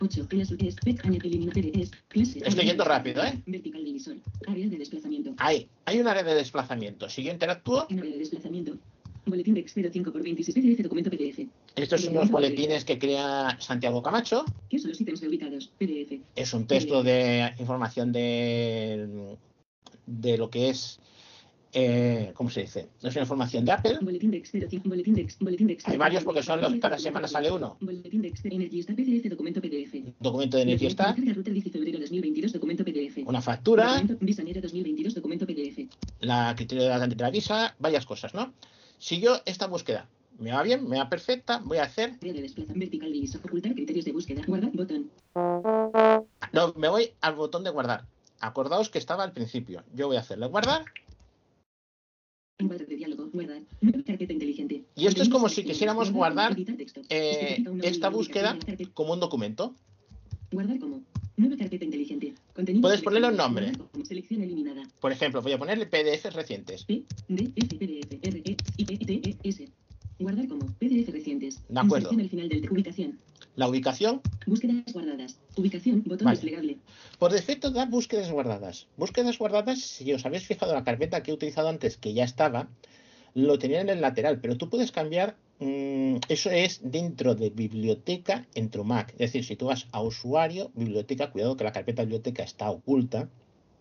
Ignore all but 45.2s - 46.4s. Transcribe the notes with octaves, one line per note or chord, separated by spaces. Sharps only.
F3
A3
A3